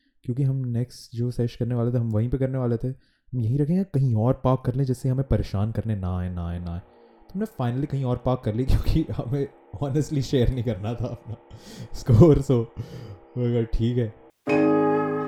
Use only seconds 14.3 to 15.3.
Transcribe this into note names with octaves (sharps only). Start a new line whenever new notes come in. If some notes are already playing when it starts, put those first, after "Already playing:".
G#1 D#3 G#4 D#7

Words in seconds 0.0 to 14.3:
क्योंकि हम नेक्स्ट जो सेश करने वाले थे, हम वहीं पे करने वाले थे। हम यहीं रखें या कहीं और पार्क कर लें जिससे हमें परेशान करने ना आए ना आए ना आए। हमने फाइनली कहीं और पार्क कर ली, क्योंकि हमें ऑनेस्टली शेयर नहीं करना था अपना स्कोर सो अगर ठीक है